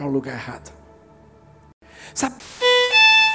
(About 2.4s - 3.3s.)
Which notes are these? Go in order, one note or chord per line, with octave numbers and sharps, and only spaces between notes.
B4
A5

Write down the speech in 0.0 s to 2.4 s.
o lugar errado. Sabe,